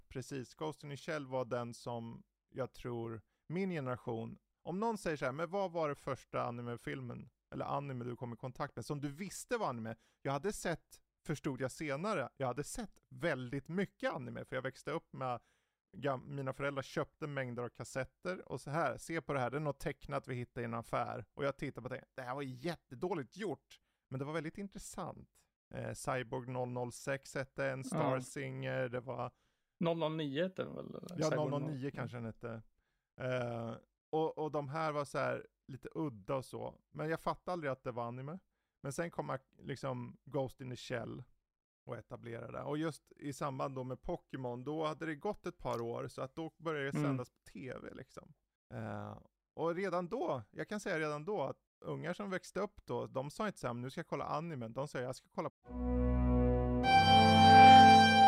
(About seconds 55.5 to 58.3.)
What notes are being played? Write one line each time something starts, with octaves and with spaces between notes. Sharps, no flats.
B1 B2 B3
G2 E3 A3 C4 G5